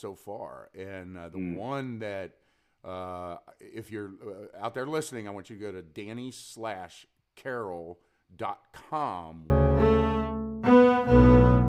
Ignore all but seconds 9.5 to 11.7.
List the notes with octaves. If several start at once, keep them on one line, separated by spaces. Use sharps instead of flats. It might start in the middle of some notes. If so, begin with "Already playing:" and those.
Already playing: D2 C#3
A3
B3
B1 A2 B3